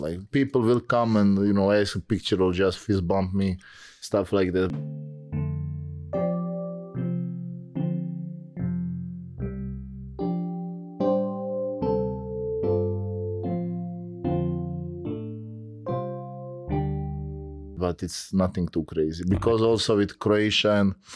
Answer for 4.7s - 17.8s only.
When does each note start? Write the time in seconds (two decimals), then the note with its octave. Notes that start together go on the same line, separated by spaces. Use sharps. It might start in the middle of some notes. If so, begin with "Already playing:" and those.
Already playing: D3 A3 C4
5.32 F2 D3 A3
6.13 F3 C4 G4 D5
6.95 C3 F3 C4
7.75 D3 F3 C4
8.57 F2 C3 F3
9.38 C2 C3 G3
10.19 F3 D4 G4
11.00 A2 G3 D4 G4 C5
11.81 D2 C3 G3 C4 A4
12.63 G2 G3 C4 F4 A4
13.43 A2 F3 C4 F4
14.24 F2 D3 F3 C4 F4
15.05 A2 A3 D4
15.86 C3 G3 F4 C5
16.68 D2 D3 G3 D4 G4